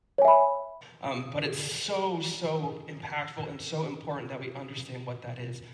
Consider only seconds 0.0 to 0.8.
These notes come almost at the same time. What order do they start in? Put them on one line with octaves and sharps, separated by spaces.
C#5 G#5 E5 B5